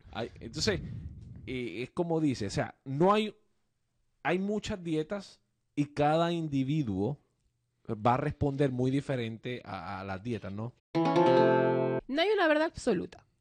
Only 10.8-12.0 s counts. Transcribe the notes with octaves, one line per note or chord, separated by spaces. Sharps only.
E3
C#4
F3
C3
A3